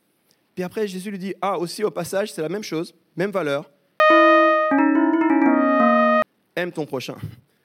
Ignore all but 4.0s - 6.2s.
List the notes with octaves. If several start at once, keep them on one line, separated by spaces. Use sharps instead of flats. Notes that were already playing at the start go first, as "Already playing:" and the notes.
Already playing: D#5
E4
C#4
D#4
E4
E4
D#4
C#4
C#4
B3 D#5
A#3